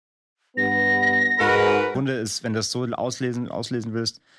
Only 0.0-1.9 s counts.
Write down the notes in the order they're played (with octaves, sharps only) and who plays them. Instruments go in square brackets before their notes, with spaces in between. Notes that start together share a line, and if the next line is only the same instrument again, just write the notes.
[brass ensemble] G2 B3 [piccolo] A#6
[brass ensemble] G#2 [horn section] F#4 A#4 B4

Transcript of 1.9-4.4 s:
Grunde ist, wenn du das so auslesen, auslesen willst,